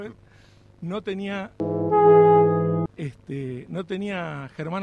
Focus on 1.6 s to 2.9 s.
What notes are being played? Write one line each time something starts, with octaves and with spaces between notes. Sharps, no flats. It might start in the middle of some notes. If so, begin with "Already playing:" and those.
Already playing: G#2 E3
G#2 E3 G#4